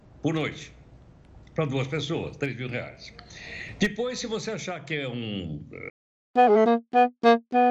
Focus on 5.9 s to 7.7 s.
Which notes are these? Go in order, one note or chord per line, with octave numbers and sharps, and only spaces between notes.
B3
G#3
A3
A#3
B3
A#3
B3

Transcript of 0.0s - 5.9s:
por noite. Para duas pessoas, 3 mil reais. Depois, se você achar que é, um,